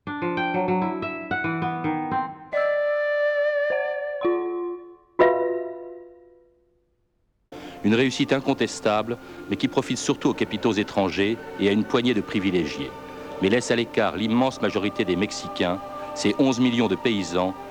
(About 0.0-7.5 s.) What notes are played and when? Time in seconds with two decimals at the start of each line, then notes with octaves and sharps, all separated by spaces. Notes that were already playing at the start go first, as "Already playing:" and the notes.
0.07 D4
0.22 F3
0.37 G5
0.54 F#3
0.68 F#3
0.82 E4
1.02 E5
1.31 F#5
1.44 E3
1.62 B3
1.84 D#3
2.11 C4
2.53 D5 D#5 E6
3.70 C5 F#5
4.21 F4 F#5 C6
5.19 F4 F#4 B4 E5 F5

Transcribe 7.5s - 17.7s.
Une réussite incontestable, mais qui profite surtout aux capitaux étrangers et à une poignée de privilégiés. Mais laisse à l'écart l'immense majorité des Mexicains, ces 11 millions de paysans,